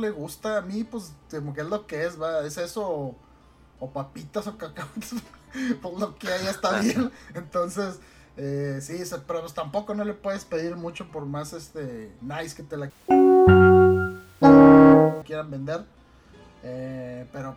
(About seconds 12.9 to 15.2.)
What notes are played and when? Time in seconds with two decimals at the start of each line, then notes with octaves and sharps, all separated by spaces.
13.10 C#4 F#4 F#5
13.47 F#2 F#3 F6
14.43 D#3 C#4 B4 C#5 G#5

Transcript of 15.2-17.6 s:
quieran vender. Eh, pero